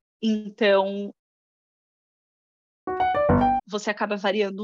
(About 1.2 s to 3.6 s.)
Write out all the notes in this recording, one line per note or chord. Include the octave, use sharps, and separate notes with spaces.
F#4
F#5
D5
G1
G5